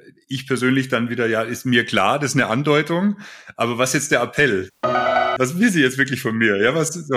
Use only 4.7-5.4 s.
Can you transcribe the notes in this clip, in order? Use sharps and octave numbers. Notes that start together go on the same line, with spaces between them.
B2 D#5
F#5
E5
F#5